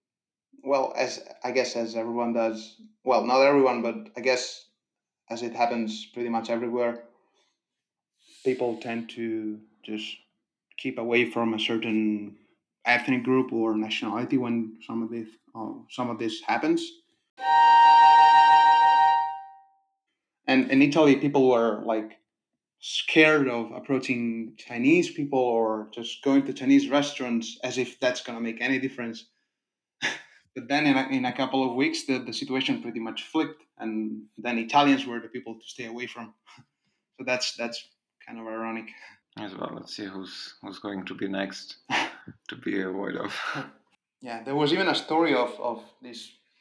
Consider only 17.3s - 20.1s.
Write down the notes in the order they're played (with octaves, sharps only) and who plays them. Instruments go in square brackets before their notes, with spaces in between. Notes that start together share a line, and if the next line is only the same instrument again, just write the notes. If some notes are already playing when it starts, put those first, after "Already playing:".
[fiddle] G5 A#5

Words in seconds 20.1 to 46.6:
And in Italy, people were like scared of approaching Chinese people or just going to Chinese restaurants as if that's going to make any difference. but then in a, in a couple of weeks, the, the situation pretty much flipped, and then Italians were the people to stay away from. so that's that's kind of ironic. As well, let's see who's who's going to be next to be avoided of. yeah, there was even a story of of this